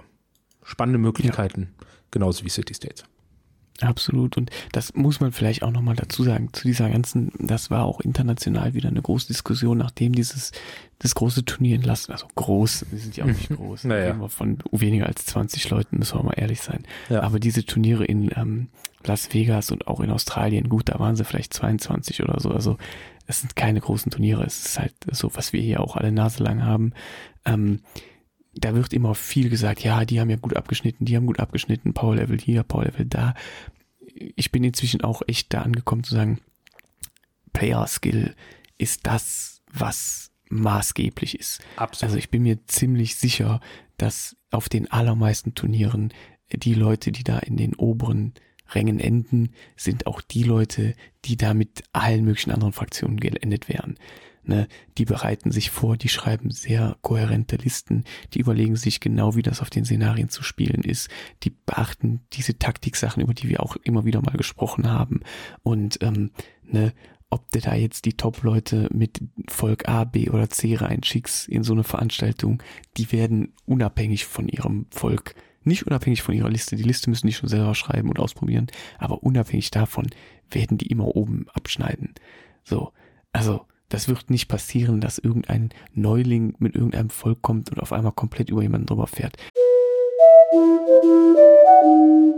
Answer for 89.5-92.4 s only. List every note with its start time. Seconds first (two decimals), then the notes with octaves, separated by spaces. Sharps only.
89.56 B4
90.19 E5
90.52 E4
90.86 C5
91.02 E4
91.35 D5
91.65 F#5
91.82 D#4